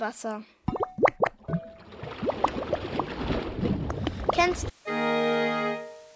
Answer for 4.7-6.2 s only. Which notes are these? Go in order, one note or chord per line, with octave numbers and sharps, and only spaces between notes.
D#3 A#3 G#4 A#4 D#5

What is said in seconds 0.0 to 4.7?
Wasser? Kennst